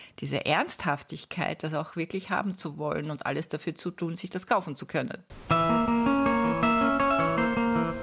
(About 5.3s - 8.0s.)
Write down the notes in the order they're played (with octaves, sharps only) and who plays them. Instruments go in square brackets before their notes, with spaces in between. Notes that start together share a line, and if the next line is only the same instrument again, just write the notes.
[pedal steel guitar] E3 E5
A#3
A#3
C#4
A#3 C#5
E3
A#3 E5
C#4
C#4 C#5
E5
E3 C#5
A#3 C5
A#3
E3